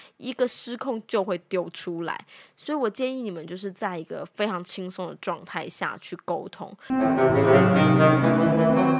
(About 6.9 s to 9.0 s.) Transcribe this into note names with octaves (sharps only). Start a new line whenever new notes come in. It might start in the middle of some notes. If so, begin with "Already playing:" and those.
Already playing: C4
A2
E3
C3
A2
C#3
C3
C#3 F#3
C3 D#3
D#3 C#4
E3 A3
E3
D#3
E3
C4
F#3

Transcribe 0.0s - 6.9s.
一个失控就会丢出来。所以我建议你们就是在一个非常轻松的状态下去沟通。